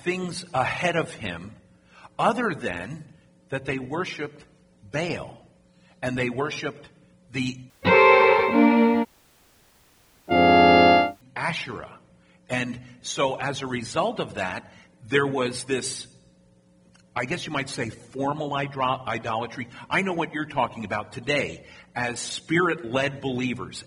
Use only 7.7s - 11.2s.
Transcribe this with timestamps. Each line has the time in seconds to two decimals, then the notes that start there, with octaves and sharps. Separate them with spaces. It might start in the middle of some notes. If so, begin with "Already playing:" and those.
7.84 G4 A4 A#4 C5 C#5
8.51 A#3 D4 A#4
10.30 F2 G#2 F3 D4 G#4 F5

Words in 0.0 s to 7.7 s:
things ahead of him other than that they worshiped Baal and they worshiped the